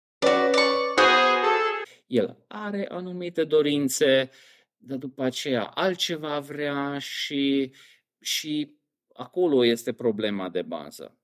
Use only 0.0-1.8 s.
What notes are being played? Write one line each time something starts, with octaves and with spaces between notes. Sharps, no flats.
C#4 F#4 B4 D5
D5 C#6
B3 F#4 G#4 C5 F#5 G6
G#4 A4